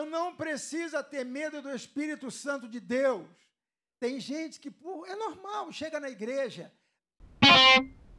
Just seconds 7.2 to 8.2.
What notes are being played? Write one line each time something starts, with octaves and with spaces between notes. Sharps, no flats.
C#4
F4
C4